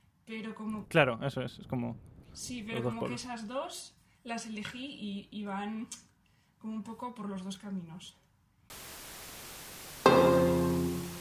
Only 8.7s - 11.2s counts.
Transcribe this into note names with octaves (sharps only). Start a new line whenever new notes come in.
F2 C#3 F3 C5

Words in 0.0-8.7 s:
Pero como... Claro, eso es, es como... Sí, pero como que polos. esas dos las elegí y, y van como un poco por los dos caminos.